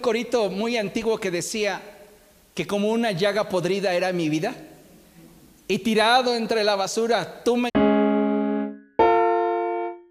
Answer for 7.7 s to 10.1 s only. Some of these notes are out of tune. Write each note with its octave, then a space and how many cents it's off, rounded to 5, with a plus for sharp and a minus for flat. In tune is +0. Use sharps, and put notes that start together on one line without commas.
G#3 +25 C#4 +0 G#4 +0
F4 +0 A4 +40